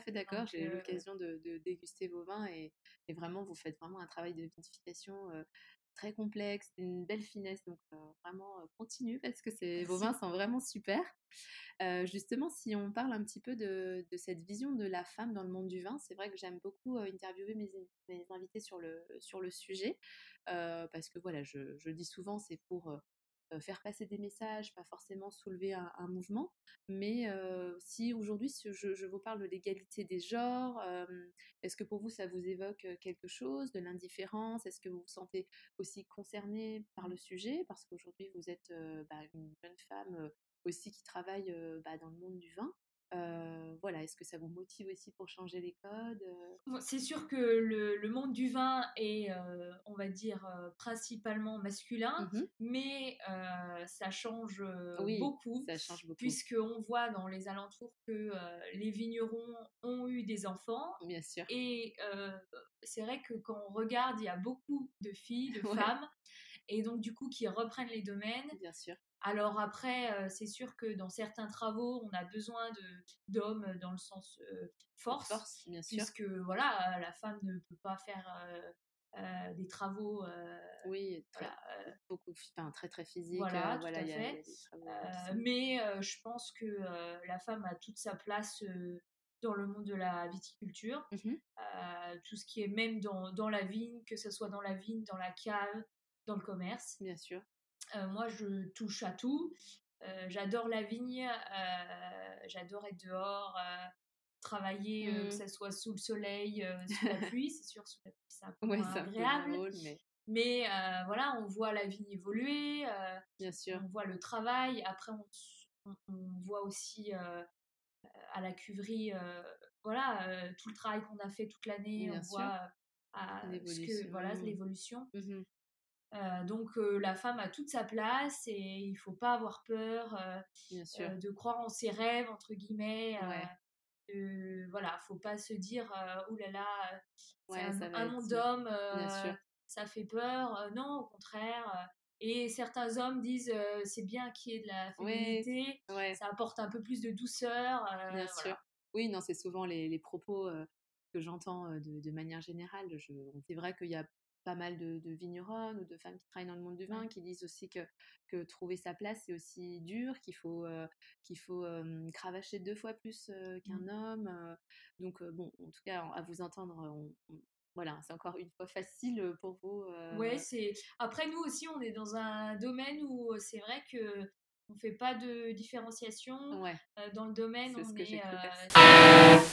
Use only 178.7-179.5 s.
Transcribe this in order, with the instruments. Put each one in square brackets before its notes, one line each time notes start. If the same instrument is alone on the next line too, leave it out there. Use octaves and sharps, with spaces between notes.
[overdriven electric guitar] E3 D#4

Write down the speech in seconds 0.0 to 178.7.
fait d'accord. J'ai eu euh, l'occasion de, de déguster vos vins et, et vraiment, vous faites vraiment un travail de vinification euh, très complexe, une belle finesse. Donc, euh, vraiment, euh, continue parce que c'est- vos vins sont vraiment super. Justement, si on parle un petit peu de, de cette vision de la femme dans le monde du vin, c'est vrai que j'aime beaucoup interviewer mes, mes invités sur le, sur le sujet parce que voilà, je, je dis souvent, c'est pour faire passer des messages, pas forcément soulever un, mouvement. Mais euh, si aujourd'hui je, vous parle de l'égalité des genres, euh, est-ce que pour vous ça vous évoque euh, quelque chose, de l'indifférence? Est-ce que vous vous sentez aussi concerné par le sujet? Parce qu'aujourd'hui vous êtes euh, bah, une jeune femme euh, aussi qui travaille euh, bah, dans le monde du vin. Euh, voilà, est-ce que ça vous motive aussi pour changer les codes euh? C'est sûr que le, le monde du vin est, euh, on va dire, euh, principalement masculin, Mhm. mais ça change Oui, beaucoup, Ça change beaucoup. puisqu'on voit dans les alentours que les vignerons ont eu des enfants. Bien sûr. Et c'est vrai que quand on regarde, il y a beaucoup de filles, de Ouais. femmes, et donc du coup qui reprennent les domaines. Bien sûr. Alors après, euh, c'est sûr que dans certains travaux, on a besoin de d'hommes dans le sens euh, force, Force, bien sûr. puisque voilà, la femme ne peut pas faire euh, euh, des travaux. Oui, très, voilà, beaucoup, enfin, très très physique. Voilà, tout à y y a fait. mais je pense que la femme a toute sa place dans le monde de la viticulture. Euh, tout ce qui est même dans, dans la vigne, que ce soit dans la vigne, dans la cave, dans le commerce. Bien sûr. Euh, moi, je touche à tout. Euh, j'adore la vigne, euh, j'adore être dehors, travailler, que ce soit sous le soleil, sous la pluie. C'est sûr, sous la pluie, c'est un peu Ouais, agréable. drôle, mais Mais euh, voilà, on voit la vigne évoluer, euh, bien sûr. on voit le travail. Après, on, voit aussi euh, à la cuverie, voilà, tout le travail qu'on a fait toute l'année. Bien On sûr. voit à ce que, L'évolution. voilà, l'évolution. Euh, donc euh, la femme a toute sa place et il faut pas avoir peur euh, de croire en ses rêves entre guillemets. Ouais. voilà, faut pas se dire ouh là là, Ouais, un, ça un monde sûr. ça fait peur. Non, au contraire. et certains hommes disent c'est bien qu'il y ait de la féminité, Ouais, ça apporte un peu plus de douceur. bien voilà. sûr. Oui, non, c'est souvent les, les propos que j'entends de, de manière générale. Je, c'est vrai qu'il y a pas mal de, de vigneronnes ou de femmes qui travaillent dans le monde du vin qui disent aussi que, que trouver sa place c'est aussi dur, qu'il faut, euh, qu'il faut euh, cravacher deux fois plus euh, qu'un Mm. homme. donc, bon, en tout cas, à vous entendre, on- on- voilà, c'est encore une fois facile pour vous. Ouais, c'est. Après, nous aussi, on est dans un domaine où c'est vrai que on fait pas de différenciation. ouais, Euh, dans le domaine, C'est ce on est euh,